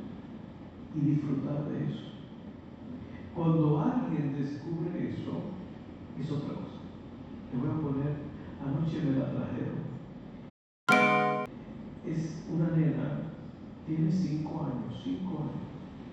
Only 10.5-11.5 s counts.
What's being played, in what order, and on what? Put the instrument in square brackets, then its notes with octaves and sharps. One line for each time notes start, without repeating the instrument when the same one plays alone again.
[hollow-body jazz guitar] D3 G#3 B3 [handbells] D#5 F#5 C6 [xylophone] F6 D7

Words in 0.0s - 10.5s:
y disfrutar de eso. Cuando alguien descubre eso, es otra cosa. Le voy a poner, anoche me la trajeron